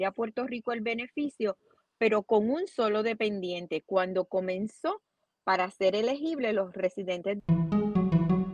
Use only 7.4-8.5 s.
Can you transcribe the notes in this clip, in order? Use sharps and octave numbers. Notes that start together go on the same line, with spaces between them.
E3
G#3
F#3
E3
F#3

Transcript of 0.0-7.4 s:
a Puerto Rico el beneficio, pero con un solo dependiente. Cuando comenzó, para ser elegible, los residentes